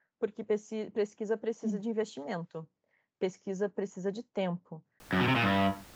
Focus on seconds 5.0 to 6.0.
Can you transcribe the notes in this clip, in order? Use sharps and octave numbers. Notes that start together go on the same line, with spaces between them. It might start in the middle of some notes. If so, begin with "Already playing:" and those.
F#2
B2
C3
A#2
G2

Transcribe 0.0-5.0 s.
porque pesquisa precisa de investimento pesquisa precisa de tempo.